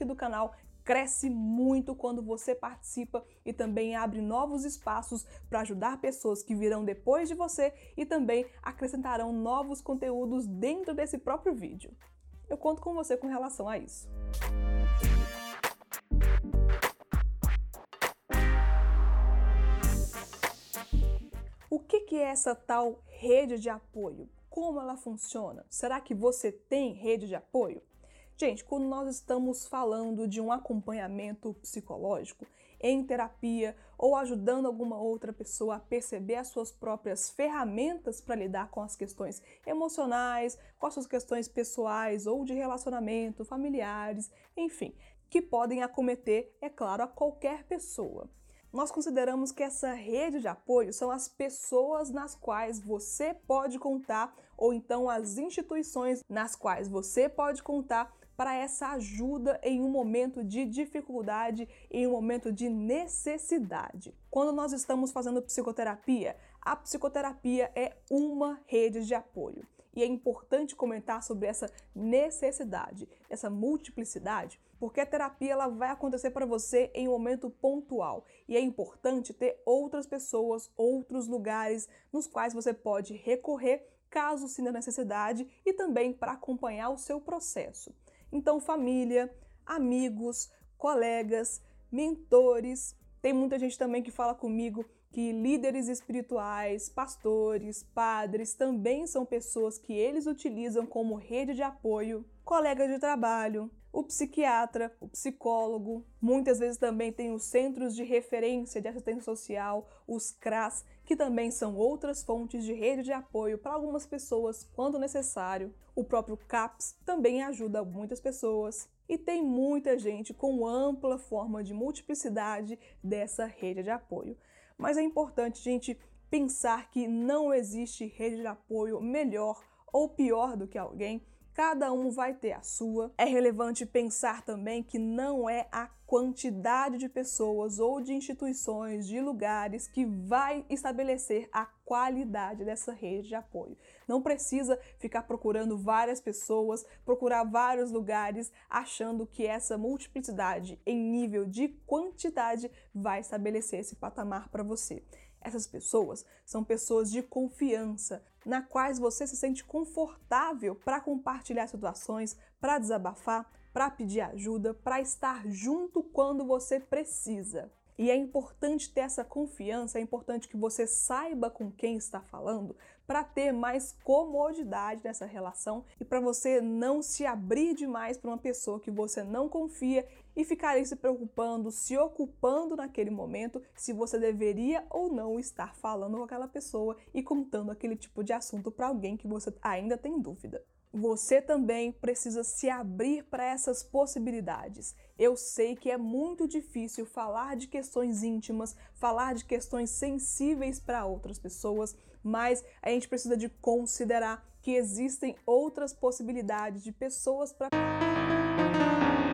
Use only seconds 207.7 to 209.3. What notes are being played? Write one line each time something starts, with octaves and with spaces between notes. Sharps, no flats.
G#1 D#4
E4
G#1
E4
F3 D#4
D#4
D4
E2 C#4